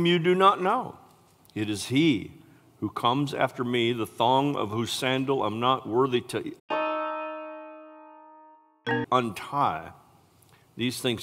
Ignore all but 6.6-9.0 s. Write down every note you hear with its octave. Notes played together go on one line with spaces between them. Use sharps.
D#4 A5 C#6 E6
B2 B3 D4 A#4